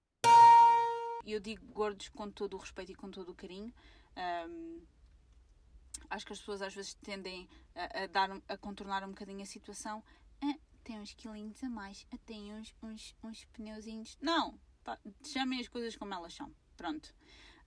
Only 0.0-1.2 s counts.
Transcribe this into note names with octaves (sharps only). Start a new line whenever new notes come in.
A#4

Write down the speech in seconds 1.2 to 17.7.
E eu digo gordos com todo o respeito e com todo o carinho. Um, acho que as pessoas às vezes tendem a, a, dar, a contornar um bocadinho a situação. Ah, tem uns quilinhos a mais, ah, tem uns, uns, uns pneuzinhos. Não! Tá, chamem as coisas como elas são. Pronto.